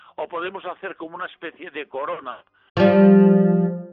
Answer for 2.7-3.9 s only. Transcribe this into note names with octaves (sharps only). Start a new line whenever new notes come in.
F3 G3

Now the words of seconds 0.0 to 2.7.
o podemos hacer como una especie de corona